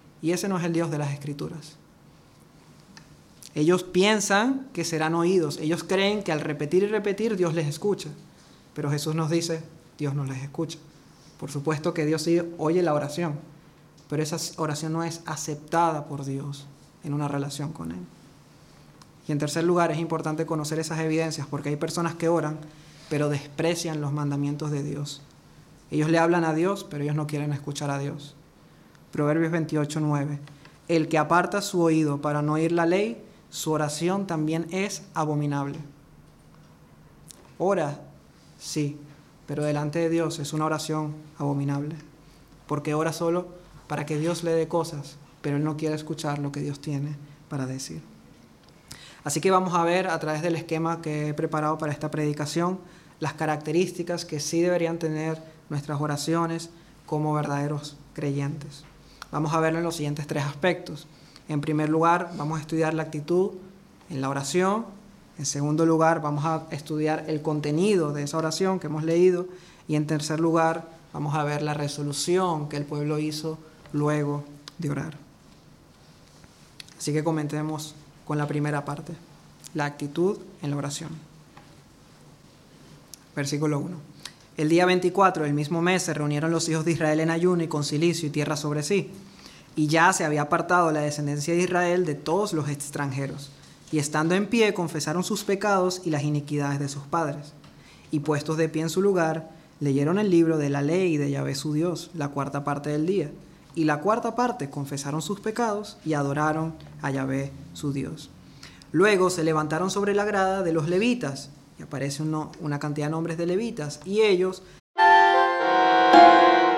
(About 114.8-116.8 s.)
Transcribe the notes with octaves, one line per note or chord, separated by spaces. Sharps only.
F4 G4 A5
C5
E3 F#4 A#4
F4 G#5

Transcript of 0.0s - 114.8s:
y ese no es el Dios de las Escrituras. Ellos piensan que serán oídos, ellos creen que al repetir y repetir Dios les escucha, pero Jesús nos dice, Dios no les escucha. Por supuesto que Dios sí oye la oración, pero esa oración no es aceptada por Dios en una relación con Él. Y en tercer lugar, es importante conocer esas evidencias porque hay personas que oran, pero desprecian los mandamientos de Dios. Ellos le hablan a Dios, pero ellos no quieren escuchar a Dios. Proverbios 28, 9. El que aparta su oído para no oír la ley, su oración también es abominable. Ora, sí, pero delante de Dios es una oración abominable, porque ora solo para que Dios le dé cosas pero él no quiere escuchar lo que Dios tiene para decir. Así que vamos a ver a través del esquema que he preparado para esta predicación las características que sí deberían tener nuestras oraciones como verdaderos creyentes. Vamos a verlo en los siguientes tres aspectos. En primer lugar, vamos a estudiar la actitud en la oración. En segundo lugar, vamos a estudiar el contenido de esa oración que hemos leído. Y en tercer lugar, vamos a ver la resolución que el pueblo hizo luego de orar. Así que comentemos con la primera parte, la actitud en la oración. Versículo 1. El día 24 del mismo mes se reunieron los hijos de Israel en ayuno y con silicio y tierra sobre sí. Y ya se había apartado la descendencia de Israel de todos los extranjeros. Y estando en pie confesaron sus pecados y las iniquidades de sus padres. Y puestos de pie en su lugar, leyeron el libro de la ley de Yahvé su Dios, la cuarta parte del día y la cuarta parte confesaron sus pecados y adoraron a Yahvé su Dios. Luego se levantaron sobre la grada de los levitas, y aparece una cantidad de nombres de levitas, y ellos